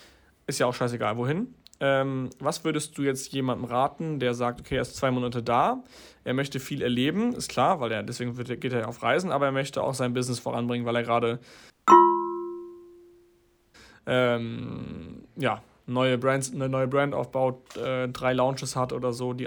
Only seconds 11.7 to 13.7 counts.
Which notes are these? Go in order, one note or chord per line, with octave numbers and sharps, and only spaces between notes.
F4 C6 E6